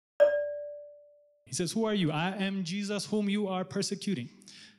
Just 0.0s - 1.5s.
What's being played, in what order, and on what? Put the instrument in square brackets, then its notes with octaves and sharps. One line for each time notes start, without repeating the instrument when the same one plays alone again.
[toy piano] D5